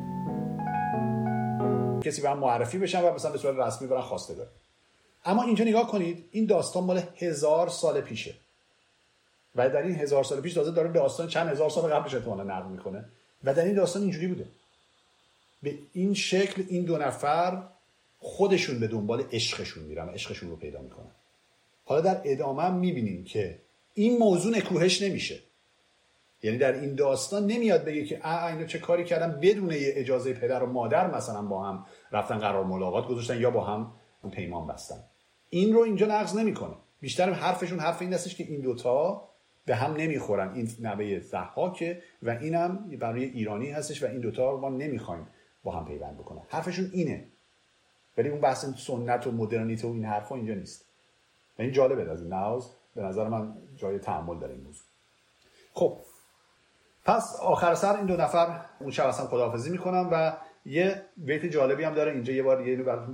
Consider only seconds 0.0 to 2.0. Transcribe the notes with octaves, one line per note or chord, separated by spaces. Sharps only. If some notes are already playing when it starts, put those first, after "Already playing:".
Already playing: C#3 F#3 B3 A5
D#3 G#3 B3
G#5
F#5
G#5
B2 A3
F#5
B2 G#3 B3 G#4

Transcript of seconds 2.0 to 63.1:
کسی به هم معرفی بشن و مثلا به صورت رسمی برن خواستگار اما اینجا نگاه کنید این داستان مال هزار سال پیشه. و در این هزار سال پیش تازه داره داستان چند هزار سال قبلش احتمالا نقل می‌کنه. و در این داستان اینجوری بوده. به این شکل این دو نفر خودشون به دنبال عشقشون میرن عشقشون رو پیدا می‌کنن. حالا در ادامه می‌بینیم که این موضوع نکوهش نمیشه. یعنی در این داستان نمیاد بگه که اه اینو چه کاری کردن بدون اجازه پدر و مادر مثلا با هم رفتن قرار ملاقات گذاشتن یا با هم پیمان بستن. این رو اینجا نقض نمی‌کنه. بیشتر حرفشون حرف این هستش که این دوتا به هم نمی‌خورن. این نوه زحاکه و اینم برای ایرانی هستش و این دوتا رو ما نمی‌خوایم با هم پیوند بکنن. حرفشون اینه. ولی اون بحث سنت و مدرنیته و این حرفا اینجا نیست. و این جالبه. از این به نظر من جای تعمل داره این موضوع. خب پس آخر سر این دو نفر اون شب اصلا خداحافظی می‌کنم و یه بیت جالبی هم داره اینجا یه بار یه براتون